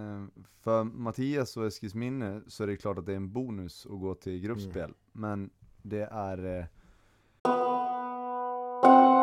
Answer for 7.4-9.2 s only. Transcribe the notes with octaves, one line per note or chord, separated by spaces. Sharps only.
B3
C4 F#5